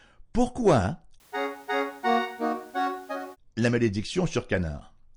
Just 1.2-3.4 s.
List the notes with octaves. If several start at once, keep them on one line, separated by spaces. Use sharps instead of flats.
C#4 G#4 F#5 A#5
C#4 G#4 F#5 A#5
A#3 F#4 F#5 A#5
A#3 D#4 F#4
C#4 F#4 C#5 F#5
C#4 F#4 D#5 G#5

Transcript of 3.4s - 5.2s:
la malédiction sur Canaan?